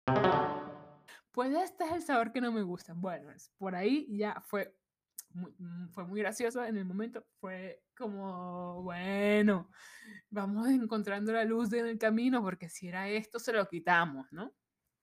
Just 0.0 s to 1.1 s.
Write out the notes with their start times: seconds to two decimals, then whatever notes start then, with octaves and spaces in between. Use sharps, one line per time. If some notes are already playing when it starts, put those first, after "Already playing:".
0.08 C3
0.16 G#3
0.24 F#3
0.32 D3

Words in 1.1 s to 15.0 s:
pues este es el sabor que no me gusta. Bueno, por ahí ya fue mm, fue muy gracioso en el momento, fue como, bueno, vamos encontrando la luz en el camino, porque si era esto, se lo quitamos, ¿no?